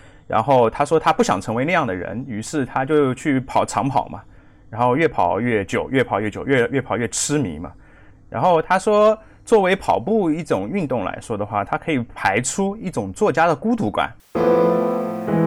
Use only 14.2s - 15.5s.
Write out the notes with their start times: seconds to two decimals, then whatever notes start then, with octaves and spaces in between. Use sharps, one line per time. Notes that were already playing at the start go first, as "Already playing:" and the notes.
14.35 A2 E3 F3 A3 B3 D4
15.27 E3 G#3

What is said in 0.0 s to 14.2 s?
然后他说他不想成为那样的人，于是他就去跑长跑嘛，然后越跑越久，越跑越久，越越跑越痴迷嘛。然后他说，作为跑步一种运动来说的话，它可以排出一种作家的孤独感。